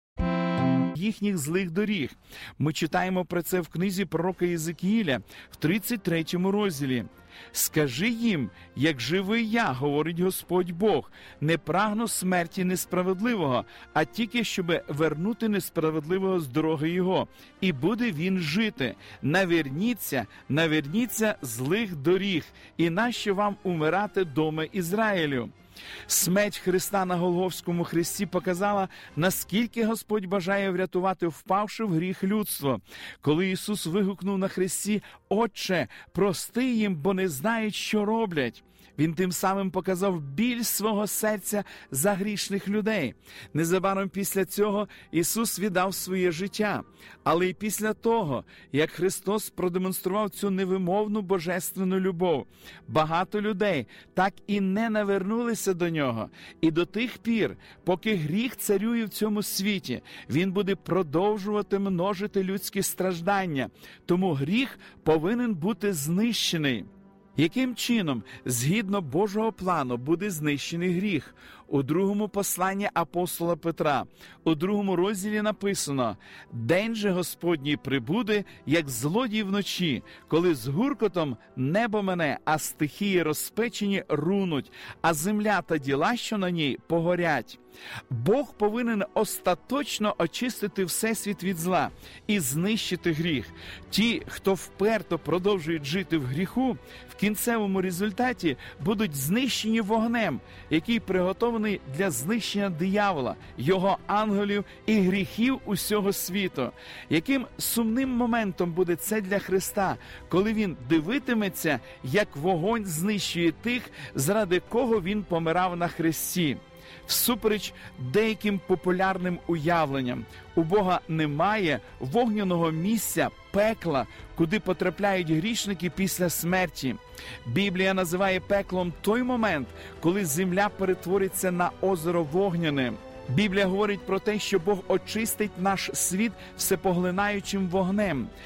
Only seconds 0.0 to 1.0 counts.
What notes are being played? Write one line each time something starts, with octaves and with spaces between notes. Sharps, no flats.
F3 C4 E4
C3